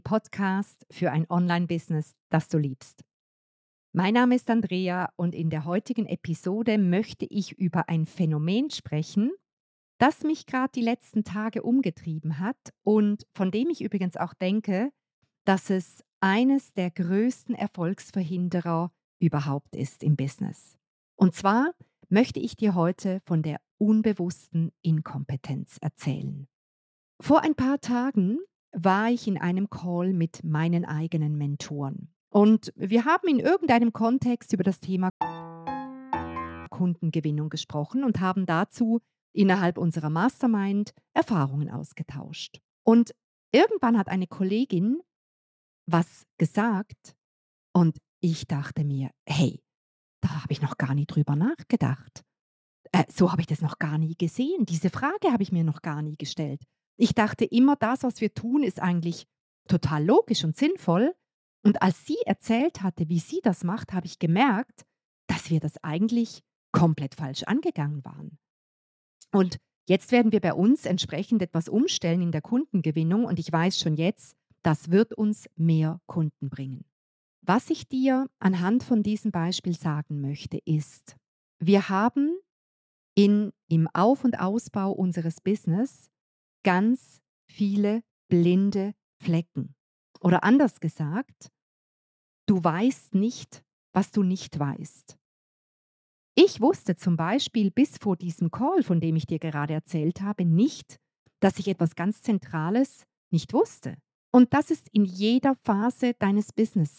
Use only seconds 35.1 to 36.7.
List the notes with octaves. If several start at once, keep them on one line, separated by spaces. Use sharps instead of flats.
E3 A5
C4 G#5
E2 A5
C6